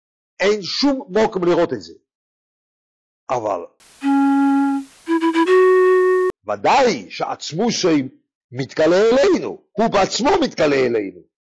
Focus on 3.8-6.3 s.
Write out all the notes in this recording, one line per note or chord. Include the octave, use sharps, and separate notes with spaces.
C#4
E4
E4
E4
F#4